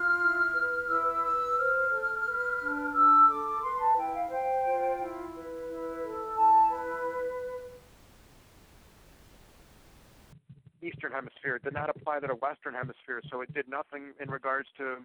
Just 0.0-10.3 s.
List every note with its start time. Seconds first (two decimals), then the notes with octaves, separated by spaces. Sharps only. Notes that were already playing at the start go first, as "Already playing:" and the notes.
Already playing: F4 F6
0.20 E4
0.54 B4
0.89 E4 E6
1.23 B4 E6
1.57 C5 F6
1.92 A4
2.26 B4
2.61 D4
2.94 D4 E6
3.28 A4 D6
3.63 B4 C6
3.80 A5
3.97 E4 G5
4.14 F5
4.31 C5 G5
4.65 F4
5.00 E4
5.35 B4
5.69 E4
6.03 A4
6.37 E4 A5
6.71 B4 B5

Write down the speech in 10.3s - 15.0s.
Eastern Hemisphere. It did not apply to the Western Hemisphere, so it did nothing in regards to